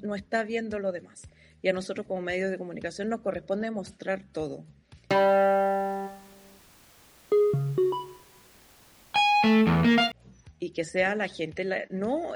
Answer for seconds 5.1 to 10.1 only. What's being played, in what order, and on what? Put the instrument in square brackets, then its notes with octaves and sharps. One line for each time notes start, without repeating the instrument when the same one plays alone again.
[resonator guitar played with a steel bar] G3
[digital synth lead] G#4
C#3
F#4
B5
[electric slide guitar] G#5
A3
E2
A#3
F5